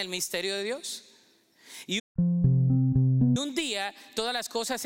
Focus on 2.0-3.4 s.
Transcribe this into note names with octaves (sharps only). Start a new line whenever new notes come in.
F3
C3
C4
C3
B3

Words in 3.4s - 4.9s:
un día todas las cosas